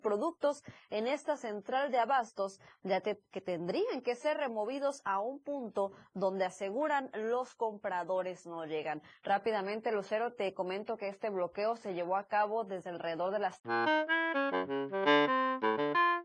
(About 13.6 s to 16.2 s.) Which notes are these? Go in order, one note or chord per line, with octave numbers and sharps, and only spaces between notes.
A#2
D#4
E4
C#4
F#2
C#3
G3
D3
C4
A2
D3
F4